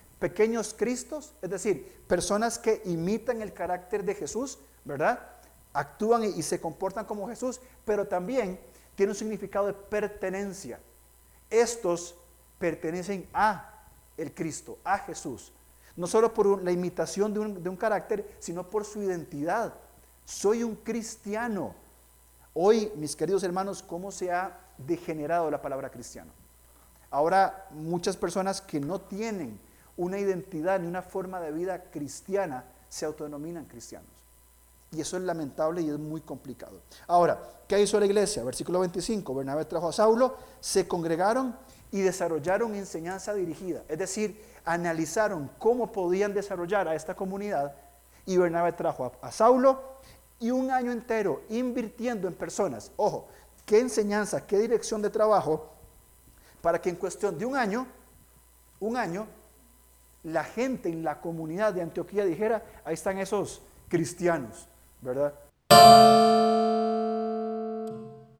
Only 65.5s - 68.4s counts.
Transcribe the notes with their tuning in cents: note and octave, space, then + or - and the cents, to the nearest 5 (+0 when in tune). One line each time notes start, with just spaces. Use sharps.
A3 +0 F4 -5 D5 +0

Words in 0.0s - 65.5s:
Pequeños cristos, es decir, personas que imitan el carácter de Jesús, ¿verdad? Actúan y, se comportan como Jesús, pero también tiene un significado de pertenencia. Estos pertenecen a el Cristo, a Jesús. No solo por la imitación de un, de un carácter, sino por su identidad. Soy un cristiano. Hoy, mis queridos hermanos, ¿cómo se ha degenerado la palabra cristiano? Ahora muchas personas que no tienen una identidad ni una forma de vida cristiana se autodenominan cristianos. Y eso es lamentable y es muy complicado. Ahora, ¿qué hizo la iglesia? Versículo 25, Bernabé trajo a Saulo, se congregaron y desarrollaron enseñanza dirigida, es decir, analizaron cómo podían desarrollar a esta comunidad y Bernabé trajo a, Saulo y un año entero invirtiendo en personas. Ojo, qué enseñanza, qué dirección de trabajo para que en cuestión de un año, un año, la gente en la comunidad de Antioquía dijera, ahí están esos cristianos, ¿verdad?